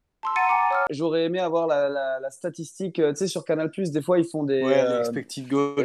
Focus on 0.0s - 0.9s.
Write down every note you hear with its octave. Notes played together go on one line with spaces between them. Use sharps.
A5 C6 E6
F#5 A#5 A6 C#7 D#7
G5 G#5 A#5 D6
C#5 E6 F6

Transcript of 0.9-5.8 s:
J'aurais aimé avoir la, la- la statistique. euh, Tu sais, sur Canal, des fois, ils font des. Ouais, euh, les expected goals.